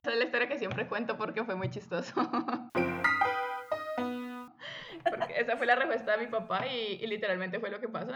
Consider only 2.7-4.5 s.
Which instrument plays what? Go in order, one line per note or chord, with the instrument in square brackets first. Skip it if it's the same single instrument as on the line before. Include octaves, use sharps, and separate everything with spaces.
[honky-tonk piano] F#1 F3 C4 D7
D#6 F6 B6 C7
B4 G5
D#5
B3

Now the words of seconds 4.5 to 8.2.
porque esa fue la respuesta de mi papá y, literalmente fue lo que pasó.